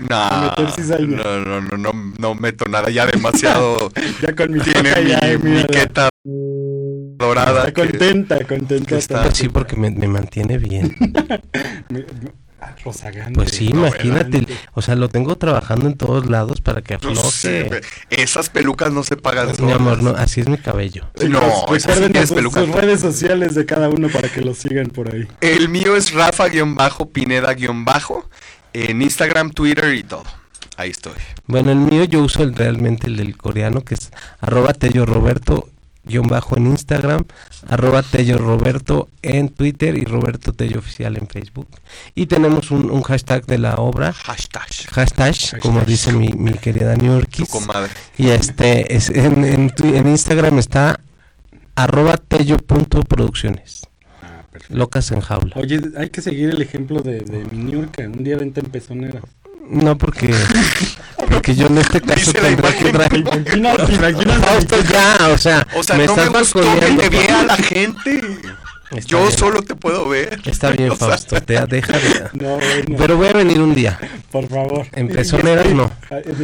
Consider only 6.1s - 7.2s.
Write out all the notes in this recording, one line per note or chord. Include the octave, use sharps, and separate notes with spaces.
C#3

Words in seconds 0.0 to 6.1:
No, a meter cizaña. no, no, no, no, no meto nada, ya demasiado. Ya con mi Tiene mi, ya, mi mírala. queta